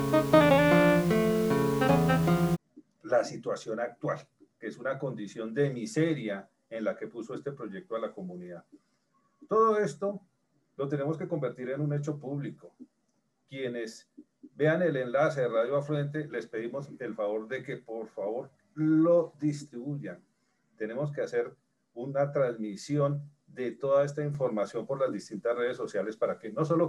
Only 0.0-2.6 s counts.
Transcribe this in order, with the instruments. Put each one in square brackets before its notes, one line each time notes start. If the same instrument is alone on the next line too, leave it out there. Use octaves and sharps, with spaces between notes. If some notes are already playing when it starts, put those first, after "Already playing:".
Already playing: [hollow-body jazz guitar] C#3 A3
[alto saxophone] D#4
[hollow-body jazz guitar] E2 [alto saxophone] D#4
[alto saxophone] D4
C#4
D4
[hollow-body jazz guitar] F3
A3
C#3
[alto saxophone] C4
[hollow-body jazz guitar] E2 [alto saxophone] C#4
[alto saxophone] C4
[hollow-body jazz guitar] F3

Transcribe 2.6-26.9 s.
la situación actual, que es una condición de miseria en la que puso este proyecto a la comunidad. Todo esto lo tenemos que convertir en un hecho público. Quienes vean el enlace de Radio Afluente, les pedimos el favor de que por favor lo distribuyan. Tenemos que hacer una transmisión de toda esta información por las distintas redes sociales para que no solo